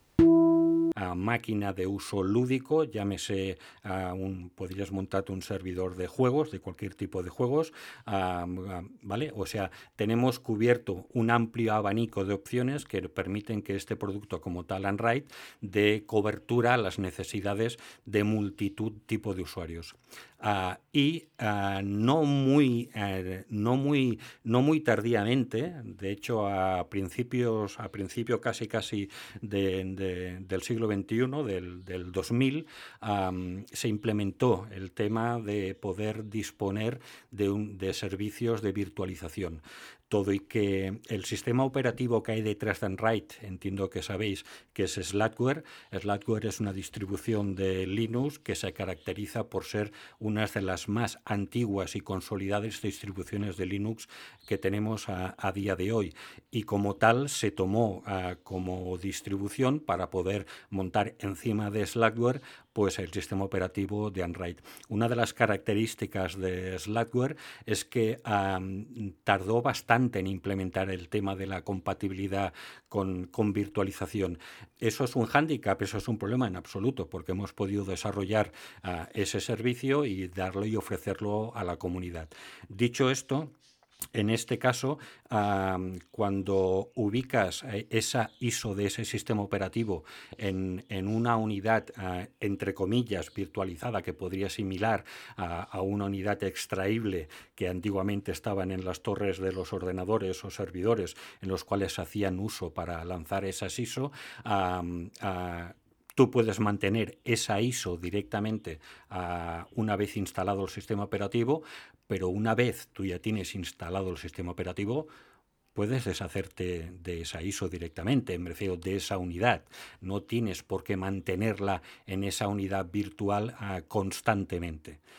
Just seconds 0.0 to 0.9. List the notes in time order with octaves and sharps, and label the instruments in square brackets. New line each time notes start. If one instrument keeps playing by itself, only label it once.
[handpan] E4